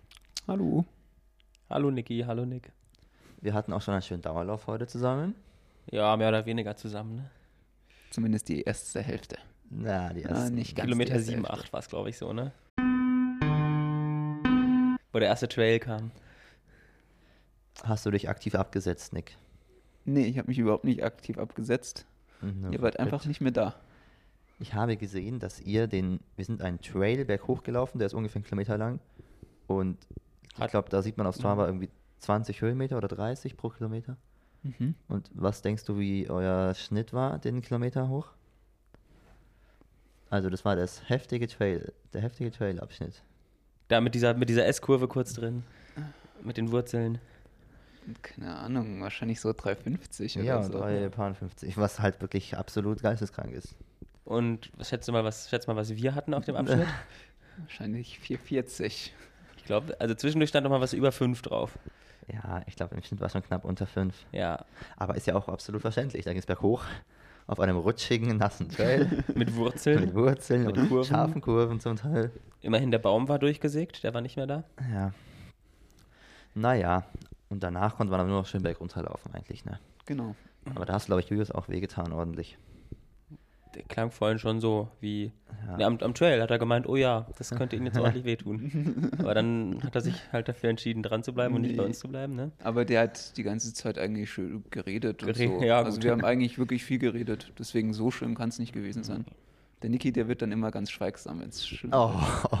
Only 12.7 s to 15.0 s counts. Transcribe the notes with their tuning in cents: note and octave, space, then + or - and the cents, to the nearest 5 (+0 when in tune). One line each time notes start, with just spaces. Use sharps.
B3 +40
D3 +40
B3 +45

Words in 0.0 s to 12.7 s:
Hallo. Hallo Niki, hallo Nick. Wir hatten auch schon einen schönen Dauerlauf heute zusammen. Ja, mehr oder weniger zusammen, ne? Zumindest die erste Hälfte. Na, die Ah, erste. nicht ganz Kilometer die erste 7, Hälfte. 8 war es, glaube ich, so, ne?